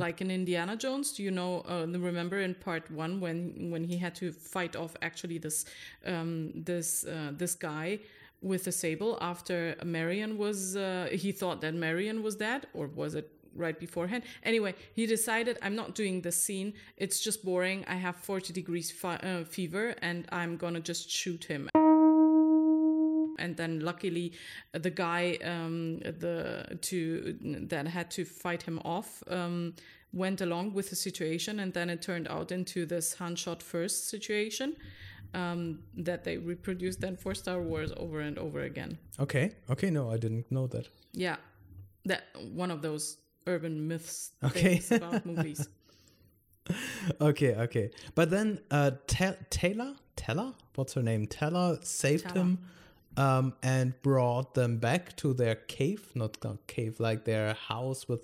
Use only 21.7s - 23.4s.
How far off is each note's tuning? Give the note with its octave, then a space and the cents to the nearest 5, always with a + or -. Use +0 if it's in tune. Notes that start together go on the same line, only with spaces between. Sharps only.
D#4 +20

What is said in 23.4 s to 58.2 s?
And then luckily, the guy um, the to that had to fight him off. Um, went along with the situation and then it turned out into this Han shot first situation um, that they reproduced then for Star Wars over and over again. okay, okay, no, I didn't know that. Yeah, that one of those urban myths Okay. about movies. Okay, okay, but then uh, Ta- Taylor, Teller, what's her name? Teller saved him. Um, and brought them back to their cave, not not cave, like their house with